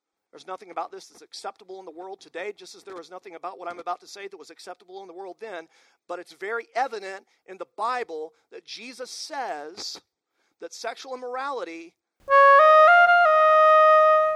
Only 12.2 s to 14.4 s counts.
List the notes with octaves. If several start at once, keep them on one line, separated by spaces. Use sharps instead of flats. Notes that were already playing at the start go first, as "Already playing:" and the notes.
C#5
D#5
F5
F5
D#5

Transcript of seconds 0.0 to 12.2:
There's nothing about this that's acceptable in the world today, just as there was nothing about what I'm about to say that was acceptable in the world then. But it's very evident in the Bible that Jesus says that sexual immorality